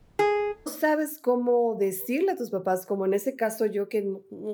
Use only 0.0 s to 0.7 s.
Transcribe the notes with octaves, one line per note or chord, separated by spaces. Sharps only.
G#4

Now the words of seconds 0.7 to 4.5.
sabes cómo decirle a tus papás, como en ese caso yo que no,